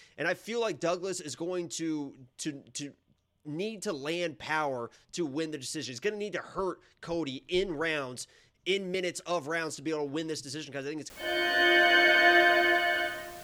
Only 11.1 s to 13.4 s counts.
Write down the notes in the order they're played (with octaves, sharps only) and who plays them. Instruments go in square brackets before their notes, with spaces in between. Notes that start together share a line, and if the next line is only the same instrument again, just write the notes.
[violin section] F4 D#5 F#6 G6 A6 C#7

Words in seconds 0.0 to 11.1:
And I feel like Douglas is going to to to need to land power to win the decision. He's going to need to hurt Cody in rounds in minutes of rounds to be able to win this decision because I think it's